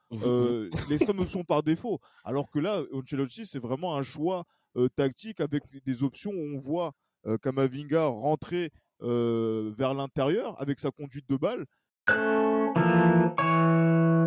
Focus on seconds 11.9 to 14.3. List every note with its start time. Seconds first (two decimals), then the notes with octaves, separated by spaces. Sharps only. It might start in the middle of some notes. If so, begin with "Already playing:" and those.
12.08 A3 C#4 A4 C5 F#6
12.76 E3 F3 A#3 A4
13.38 E3 C#5 C#6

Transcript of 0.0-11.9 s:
euh, l'extrême option par défaut. Alors que là, Ancelotti, c'est vraiment un choix tactique avec des options où on voit euh, Kamavinga rentrer euh, vers l'intérieur avec sa conduite de balle